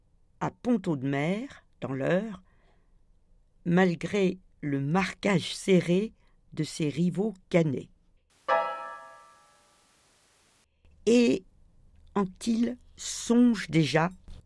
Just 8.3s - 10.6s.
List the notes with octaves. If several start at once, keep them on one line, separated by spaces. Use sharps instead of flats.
D5 E5 G#5 A#5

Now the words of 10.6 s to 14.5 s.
Et Anctil songe déjà